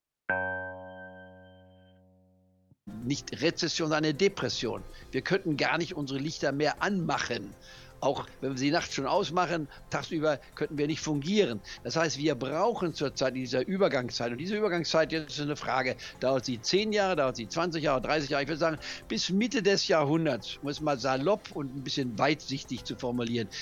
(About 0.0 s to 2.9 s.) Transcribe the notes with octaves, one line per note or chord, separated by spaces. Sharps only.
F#2 G6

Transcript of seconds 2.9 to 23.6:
nicht Rezession, sondern eine Depression. Wir könnten gar nicht unsere Lichter mehr anmachen. Auch wenn wir sie nachts schon ausmachen, tagsüber könnten wir nicht fungieren. Das heißt, wir brauchen zurzeit in dieser Übergangszeit, und diese Übergangszeit jetzt ist eine Frage, dauert sie 10 Jahre, dauert sie 20 Jahre, 30 Jahre, ich würde sagen, bis Mitte des Jahrhunderts, um es mal salopp und ein bisschen weitsichtig zu formulieren,